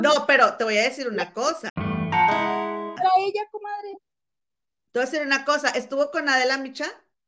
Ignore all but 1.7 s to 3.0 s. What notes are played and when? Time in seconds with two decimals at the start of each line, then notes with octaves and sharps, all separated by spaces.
1.77 E2 G2 A3
2.12 F3 F#5 A#5
2.28 G#3 E4